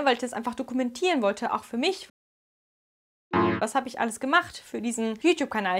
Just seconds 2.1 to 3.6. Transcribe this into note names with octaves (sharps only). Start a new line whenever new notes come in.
F#2 A2 F4